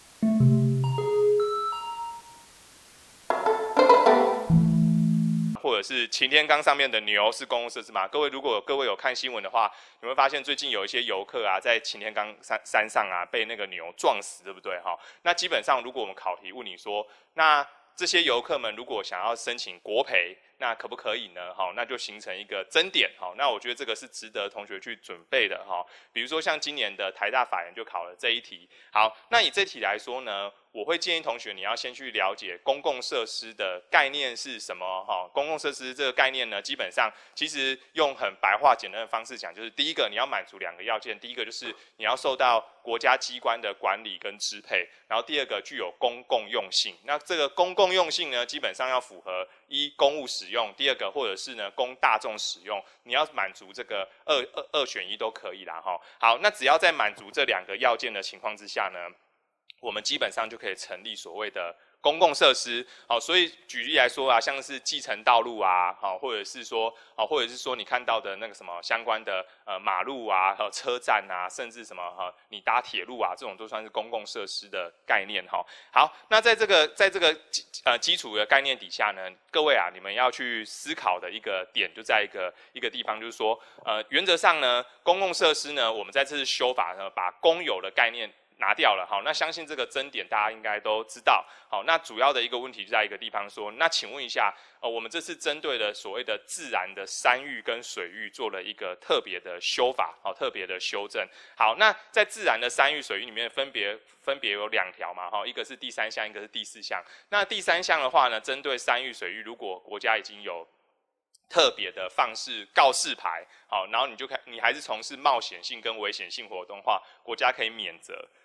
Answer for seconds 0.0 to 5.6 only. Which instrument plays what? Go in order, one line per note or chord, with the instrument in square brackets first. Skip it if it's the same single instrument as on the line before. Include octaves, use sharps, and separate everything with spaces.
[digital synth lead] A3
C3
A#5
G#4
E6
A#5
[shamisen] F#3
A4
D4 C5
B4 C5
A3 B3 G4
[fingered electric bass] E3 A3